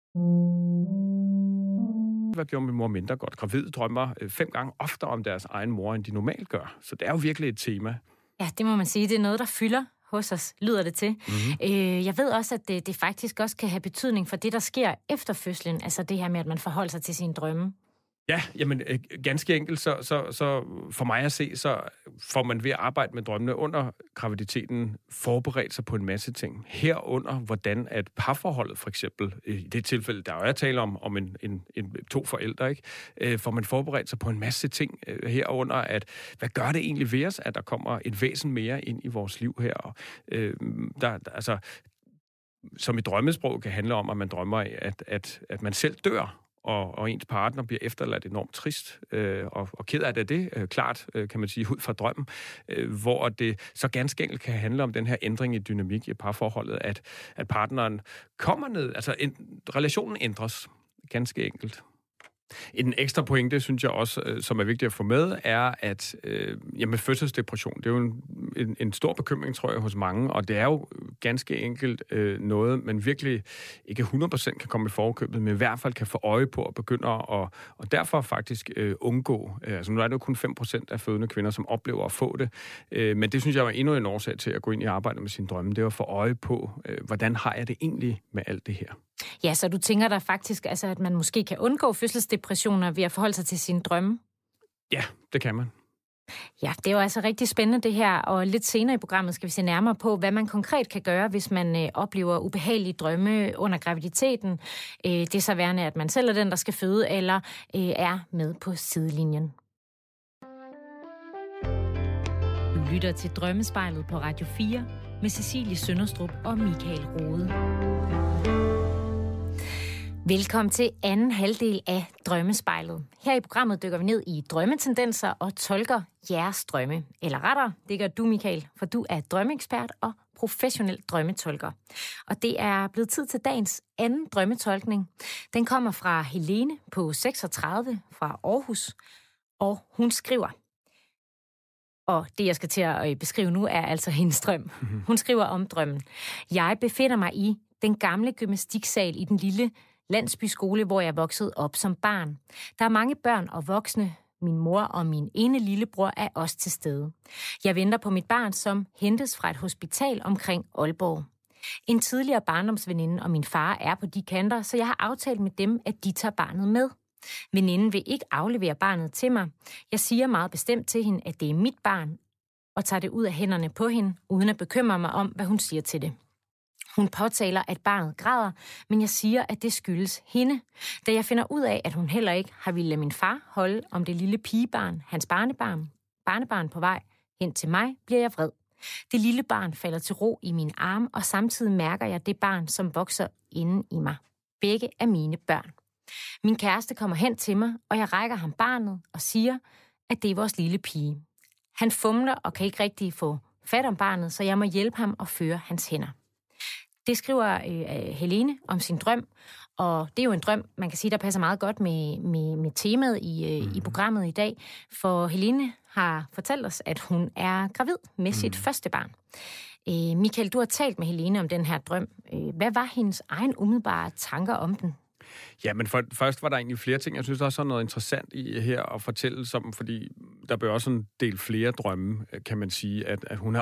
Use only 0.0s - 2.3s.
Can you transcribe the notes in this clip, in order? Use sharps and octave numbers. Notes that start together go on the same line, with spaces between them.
F3
G3
A#3
A3